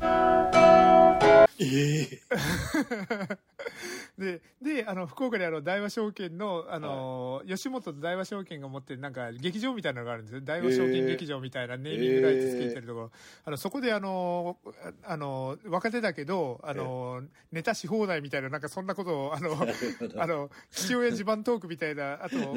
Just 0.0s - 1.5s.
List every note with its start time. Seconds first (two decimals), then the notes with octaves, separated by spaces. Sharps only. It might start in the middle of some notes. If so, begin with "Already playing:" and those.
Already playing: F#3 B3 E4
0.53 F#3 B3 E4
1.21 E3 G#3 C#4 E4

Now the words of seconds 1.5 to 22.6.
ええ。で、で、あの、福岡であの、大和証券の、あの、吉本と大和証券が持ってるなんか、劇場みたいなのがあるんですよ。大和証券劇場みたいなネーミングライツつけてるとこ。ろ。あの、そこであの、あの、若手だけど、あの、ネタし放題みたいな、なんかそんなことを、あの、あの、父親自慢トークみたいな、あと、あ